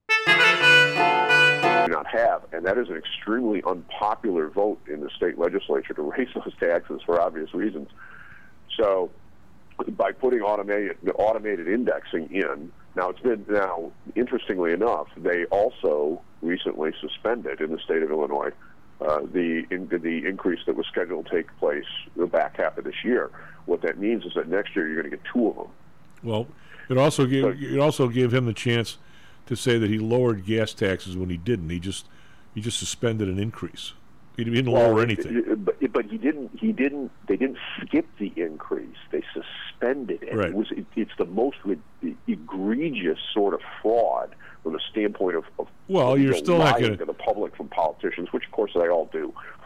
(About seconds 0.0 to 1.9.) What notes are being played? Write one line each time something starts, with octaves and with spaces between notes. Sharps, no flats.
A4
F3 A3 G#4
B4
A4
D3 B4
F#3 B3 F4 A4
D3 B4
F#3 B3 F4 A4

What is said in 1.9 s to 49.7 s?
not have, and that is an extremely unpopular vote in the state legislature to raise those taxes for obvious reasons. So, by putting automated automated indexing in, now it's been now interestingly enough, they also recently suspended in the state of Illinois uh, the in, the increase that was scheduled to take place the back half of this year. What that means is that next year you're going to get two of them. Well, it also gave it also gave him the chance to say that he lowered gas taxes when he didn't. He just he just suspended an increase. He didn't Well, lower anything. but, but he didn't. He didn't. They didn't skip the increase. They suspended it. Right. It was. It, it's the most rid- egregious sort of fraud from the standpoint of. of Well, you you're still not gonna- to the public from politicians, which of course they all do.